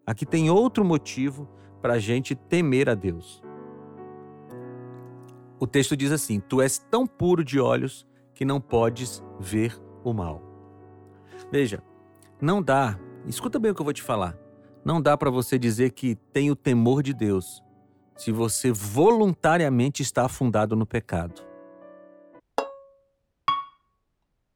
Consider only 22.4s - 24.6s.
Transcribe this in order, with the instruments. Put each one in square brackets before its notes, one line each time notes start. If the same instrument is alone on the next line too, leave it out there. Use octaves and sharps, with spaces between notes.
[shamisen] C#5
[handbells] C#6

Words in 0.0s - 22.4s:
Aqui tem outro motivo para a gente temer a Deus. O texto diz assim: Tu és tão puro de olhos que não podes ver o mal. Veja, não dá, escuta bem o que eu vou te falar. Não dá para você dizer que tem o temor de Deus se você voluntariamente está afundado no pecado.